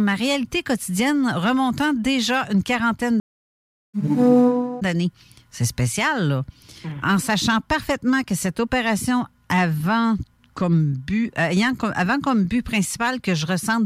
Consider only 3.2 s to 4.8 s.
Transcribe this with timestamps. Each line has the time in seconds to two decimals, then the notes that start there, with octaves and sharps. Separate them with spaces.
3.94 G#3
4.02 D3
4.09 D4
4.16 B3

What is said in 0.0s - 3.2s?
ma réalité quotidienne remontant déjà une quarantaine